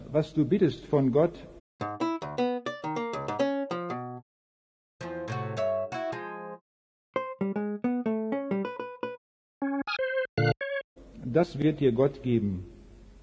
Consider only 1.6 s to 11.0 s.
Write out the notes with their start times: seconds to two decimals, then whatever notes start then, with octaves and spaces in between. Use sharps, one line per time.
1.81 G#2
2.01 E4
2.22 D2
2.38 B3
2.66 D5
2.84 D#3
2.96 A#3
3.13 C#2
3.28 G#2
3.40 C#4
3.71 F3
3.90 B2
5.01 E2 F3
5.28 A2 C3 F#4
5.57 G2 C#5 E5
5.92 E4 F#4
6.12 F3 G#3
7.16 C5
7.41 G3
7.56 G#3
7.84 B3
8.06 A3
8.32 C#4
8.51 G3
8.65 B4
8.80 B4
9.03 B4
9.62 C#4
9.87 G#5 D#6 F6
9.99 C5
10.38 A#2 D3 F5 F#6
10.61 C#5